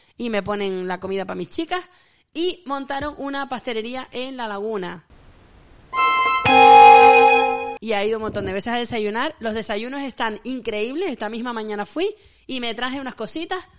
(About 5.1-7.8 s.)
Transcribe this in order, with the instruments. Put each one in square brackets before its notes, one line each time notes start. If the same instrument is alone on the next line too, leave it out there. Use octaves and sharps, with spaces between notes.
[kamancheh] C6 E6
[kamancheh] C4 A#4 [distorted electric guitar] G#5